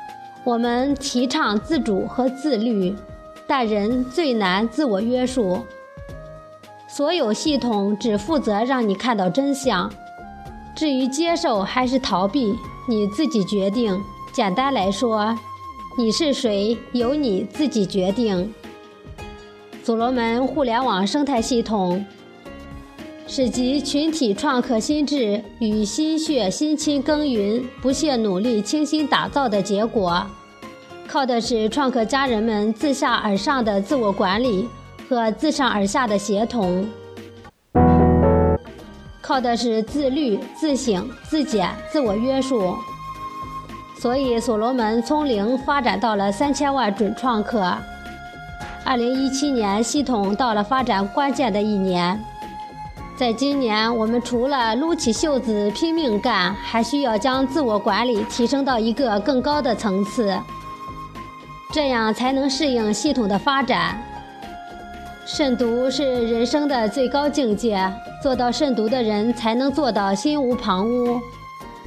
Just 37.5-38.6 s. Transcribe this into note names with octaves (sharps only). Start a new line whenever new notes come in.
E1 E2 B2 F#3 F#4 B4
F#4 B4
A4 C#5